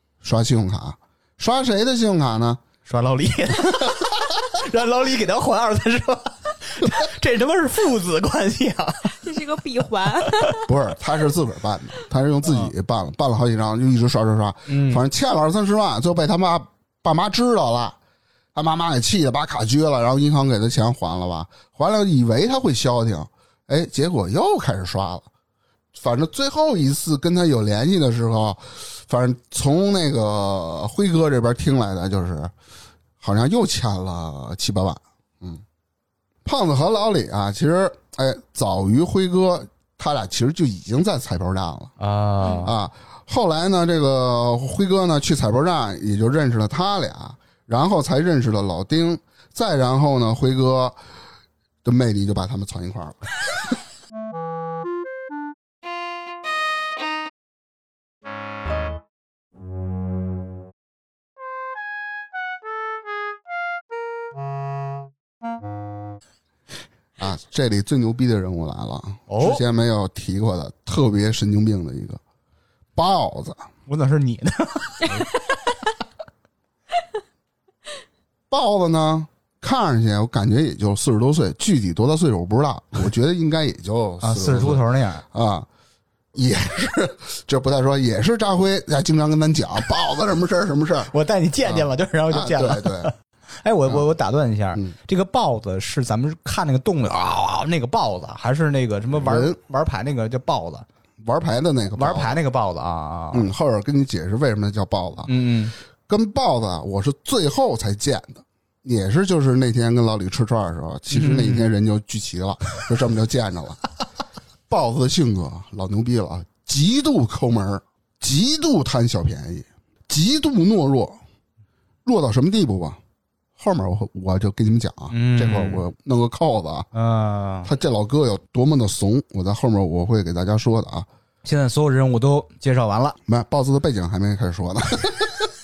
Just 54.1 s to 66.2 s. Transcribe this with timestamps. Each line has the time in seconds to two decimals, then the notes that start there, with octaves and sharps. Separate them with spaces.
54.11 A3
54.33 E3
54.84 F4
55.05 C5
55.30 D4
55.83 F4
56.44 D#5
56.98 D#4
58.24 G#2 C#4
58.66 D#2 E3 A3 D#5
59.54 F#2
61.38 C5
61.75 G#5
62.34 F#5
62.64 A4
63.05 G#4
63.48 F5
63.91 A#4
64.34 C#3
65.43 A#3
65.61 G#2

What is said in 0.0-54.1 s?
刷信用卡，刷谁的信用卡呢？刷老李，让老李给他还二三十万，这他妈是父子关系啊！这是一个闭环。不是，他是自个儿办的，他是用自己办了，办了好几张，就一直刷刷刷，嗯。反正欠了二三十万，最后被他妈爸妈知道了，他妈妈给气的把卡撅了，然后银行给他钱还了吧，还了以为他会消停，哎，结果又开始刷了。反正最后一次跟他有联系的时候，反正从那个辉哥这边听来的就是，好像又欠了七八万。嗯，胖子和老李啊，其实哎，早于辉哥，他俩其实就已经在彩票站了。啊，啊。后来呢，这个辉哥呢去彩票站，也就认识了他俩，然后才认识了老丁，再然后呢，辉哥的魅力就把他们攒一块儿了。